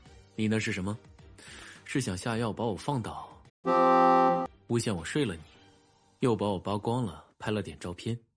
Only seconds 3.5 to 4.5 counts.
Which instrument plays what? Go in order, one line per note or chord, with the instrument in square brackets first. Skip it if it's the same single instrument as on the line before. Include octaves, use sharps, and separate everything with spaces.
[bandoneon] F3 C4 G4